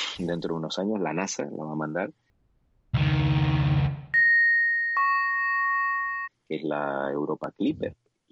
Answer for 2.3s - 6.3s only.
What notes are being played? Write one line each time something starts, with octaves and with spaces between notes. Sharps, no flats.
C#2 D#3
A#6
C#6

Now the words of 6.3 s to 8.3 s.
que es la Europa Clipper,